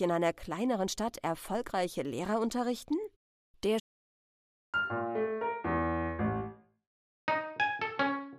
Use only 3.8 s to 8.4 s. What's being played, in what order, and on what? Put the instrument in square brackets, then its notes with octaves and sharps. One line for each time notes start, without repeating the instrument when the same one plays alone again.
[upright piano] F6
A#2
A3
A#4
E2
A1
[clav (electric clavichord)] D#4
G#5
A4
C#4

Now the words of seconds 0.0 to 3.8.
in einer kleineren Stadt erfolgreiche Lehrer unterrichten? Der